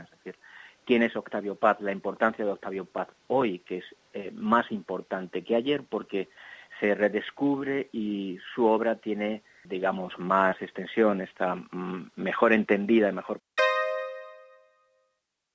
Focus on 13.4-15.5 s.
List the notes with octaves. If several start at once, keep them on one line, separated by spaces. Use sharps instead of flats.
C5 D#5 D#6 A#6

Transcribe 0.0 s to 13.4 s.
es decir, quién es Octavio Paz, la importancia de Octavio Paz hoy, que es eh, más importante que ayer porque se redescubre y su obra tiene digamos, más extensión, está mm, mejor entendida y mejor